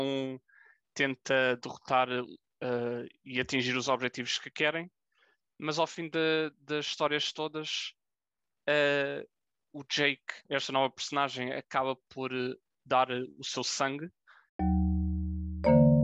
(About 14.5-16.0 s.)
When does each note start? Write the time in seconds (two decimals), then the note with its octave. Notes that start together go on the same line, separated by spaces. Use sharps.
14.59 D#2 F#3
15.64 D3 E3 A#3 C5 D5